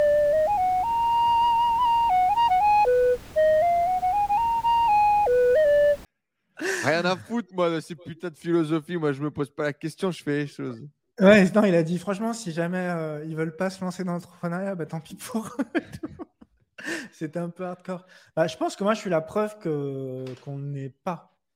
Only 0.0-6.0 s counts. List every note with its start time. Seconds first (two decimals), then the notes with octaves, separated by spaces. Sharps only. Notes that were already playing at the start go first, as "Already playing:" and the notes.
Already playing: D5
0.33 D#5
0.47 G#5
0.58 F#5
0.83 A#5
1.79 B5
1.85 A#5
2.10 F#5
2.29 G#5
2.36 A#5
2.50 F#5
2.60 G#5
2.86 B4
3.36 D#5
3.62 F5
3.87 F#5
4.02 F#5
4.13 G#5
4.29 G#5
4.37 A#5
4.63 A#5
4.88 G#5
5.27 B4
5.55 D#5
5.65 D5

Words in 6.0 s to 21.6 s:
Rien à foutre, moi, de ces putains de philosophie. Moi, je me pose pas la question, je fais les choses. Ouais, non, il a dit franchement, si jamais euh, ils veulent pas se lancer dans l'entrepreneuriat, bah tant pis pour eux. C'était un peu hardcore. Bah, je pense que moi, je suis la preuve que qu'on n'est pas,